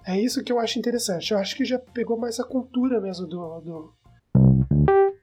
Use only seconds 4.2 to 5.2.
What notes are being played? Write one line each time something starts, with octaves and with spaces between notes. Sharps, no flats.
C2
D2
G4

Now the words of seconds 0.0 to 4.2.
É isso que eu acho interessante. Eu acho que já pegou mais a cultura mesmo do, do